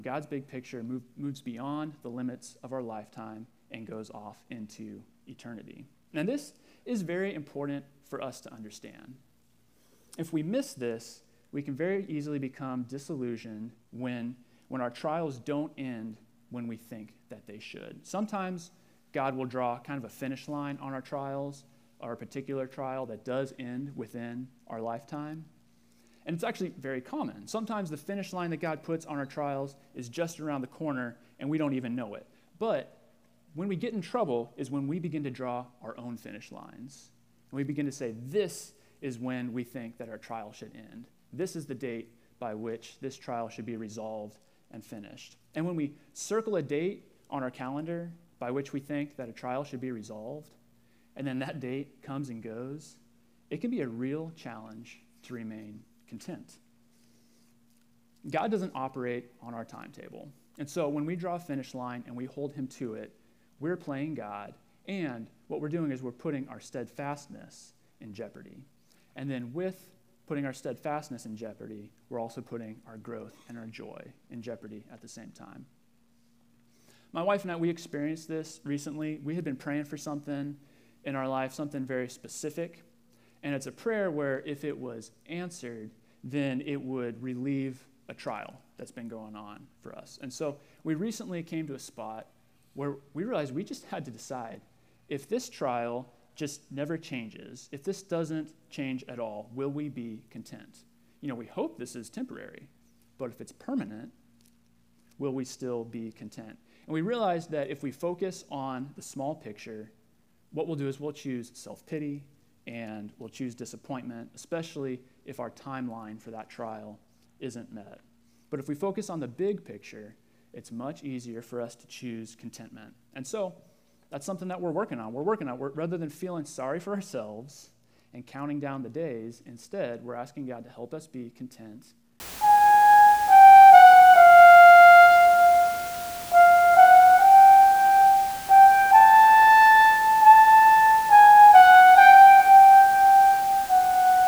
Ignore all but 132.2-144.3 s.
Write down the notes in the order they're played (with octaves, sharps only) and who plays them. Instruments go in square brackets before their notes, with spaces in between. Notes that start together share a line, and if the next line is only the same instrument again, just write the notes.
[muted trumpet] G#5
G5
F#5
F5
F5
F#5
G5
G5
A5
A5
G#5
F#5
G5
G5
F#5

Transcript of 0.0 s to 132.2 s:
God's big picture move, moves beyond the limits of our lifetime and goes off into eternity. Now, this is very important for us to understand. If we miss this, we can very easily become disillusioned when, when our trials don't end when we think that they should. Sometimes God will draw kind of a finish line on our trials, a particular trial that does end within our lifetime. And it's actually very common. Sometimes the finish line that God puts on our trials is just around the corner and we don't even know it. But when we get in trouble is when we begin to draw our own finish lines. And we begin to say, this is when we think that our trial should end. This is the date by which this trial should be resolved and finished. And when we circle a date on our calendar by which we think that a trial should be resolved, and then that date comes and goes, it can be a real challenge to remain content. God doesn't operate on our timetable. And so when we draw a finish line and we hold him to it, we're playing God. And what we're doing is we're putting our steadfastness in jeopardy. And then with putting our steadfastness in jeopardy, we're also putting our growth and our joy in jeopardy at the same time. My wife and I, we experienced this recently. We had been praying for something in our life, something very specific. And it's a prayer where if it was answered, then it would relieve a trial that's been going on for us. And so we recently came to a spot where we realized we just had to decide if this trial just never changes, if this doesn't change at all, will we be content? You know, we hope this is temporary, but if it's permanent, will we still be content? And we realized that if we focus on the small picture, what we'll do is we'll choose self pity and we'll choose disappointment, especially if our timeline for that trial isn't met. But if we focus on the big picture, it's much easier for us to choose contentment. And so, that's something that we're working on. We're working on. We're, rather than feeling sorry for ourselves and counting down the days, instead, we're asking God to help us be content